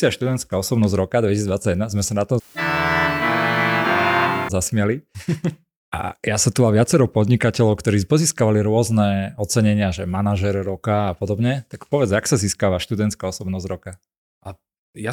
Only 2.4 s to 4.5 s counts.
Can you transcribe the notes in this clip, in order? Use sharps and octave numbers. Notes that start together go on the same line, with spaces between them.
E2 D3 E4 A5 B5
A#2 E3 A3 E4
G2 C3 F3 F5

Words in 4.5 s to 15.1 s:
zasmiali. A ja sa tu mal viacero podnikateľov, ktorí pozískavali rôzne ocenenia, že manažer roka a podobne. Tak povedz, ak sa získava študentská osobnosť roka? Ja